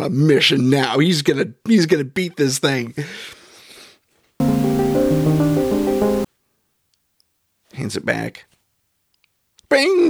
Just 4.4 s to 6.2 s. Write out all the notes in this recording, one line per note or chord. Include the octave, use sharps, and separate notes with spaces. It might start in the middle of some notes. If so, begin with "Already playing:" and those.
Already playing: D3 A#3 C4 A#4
G#3
G4
G4
C4 D4 C5
D#3
D#3
D4
C4 G4
G#3 D4
C4 G4
G#3 C4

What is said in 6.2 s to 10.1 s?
Hands it back. Bing